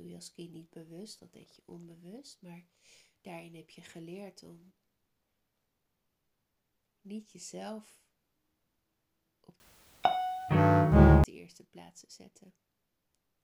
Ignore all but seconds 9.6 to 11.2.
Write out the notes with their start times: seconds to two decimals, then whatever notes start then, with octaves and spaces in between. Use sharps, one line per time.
10.05 F#5
10.51 G2 D#3 F#3 A3
10.92 D2 A2 G#3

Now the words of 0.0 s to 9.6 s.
doe je als kind niet bewust, dat deed je onbewust, maar daarin heb je geleerd om niet jezelf op